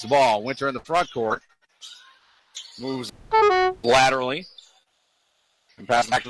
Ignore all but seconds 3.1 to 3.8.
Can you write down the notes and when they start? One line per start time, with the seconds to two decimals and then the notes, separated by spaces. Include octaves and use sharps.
3.34 A4
3.42 G#4
3.50 F#4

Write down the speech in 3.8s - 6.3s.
laterally. And pass back to